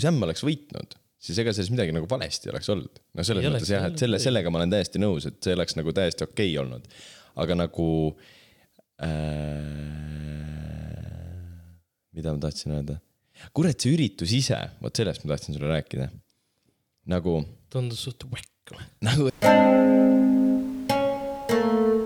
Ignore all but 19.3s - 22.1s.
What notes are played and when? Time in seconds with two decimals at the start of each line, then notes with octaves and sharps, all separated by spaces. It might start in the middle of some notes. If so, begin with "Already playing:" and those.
19.42 G#3 C4 D4
20.90 C#4
21.49 A3 A#3